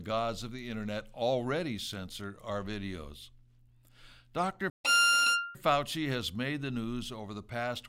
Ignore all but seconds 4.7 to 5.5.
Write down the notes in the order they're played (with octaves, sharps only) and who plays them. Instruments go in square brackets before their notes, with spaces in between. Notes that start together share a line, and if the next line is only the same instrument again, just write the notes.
[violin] F6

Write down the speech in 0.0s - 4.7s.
gods of the internet already censor our videos. Dr.